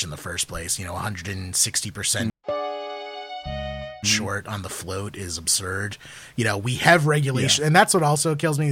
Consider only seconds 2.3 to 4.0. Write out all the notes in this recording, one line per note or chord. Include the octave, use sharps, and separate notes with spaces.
G#4 D5 F#5
C#2 D#5